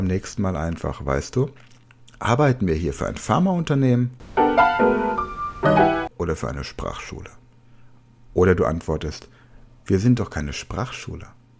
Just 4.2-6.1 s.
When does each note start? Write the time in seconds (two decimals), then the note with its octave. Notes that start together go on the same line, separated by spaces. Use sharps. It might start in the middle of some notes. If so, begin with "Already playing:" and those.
4.37 B3 D4 G4 A4 A#4 F#5
4.58 F5 F#5 A5 B5 F6
4.79 G#3 A3 B3 F#4 A#4 B4
5.18 D6
5.63 G2 D#3 C#5 D#5 F#6
5.76 E4 G4 B4 F#5 G#5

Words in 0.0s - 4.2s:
nächsten Mal einfach, weißt du, arbeiten wir hier für ein Pharmaunternehmen